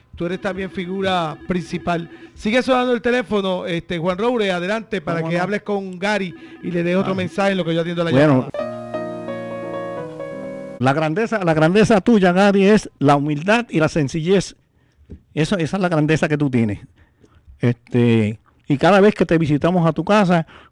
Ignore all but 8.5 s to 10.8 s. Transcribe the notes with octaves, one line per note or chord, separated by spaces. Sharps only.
D5
A#2 D#5
F3 A#3 D#4 D#5
A#2 C#5
C#5
F3 A#3 D#4
C#5
D#3 B4
C#5
G3 C4
C#5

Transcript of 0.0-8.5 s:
tú eres también figura principal. Sigue sonando el teléfono, este Juan Roure, adelante para que hables con Gary y le dé otro mensaje en lo que yo atiendo la Bueno, llamada.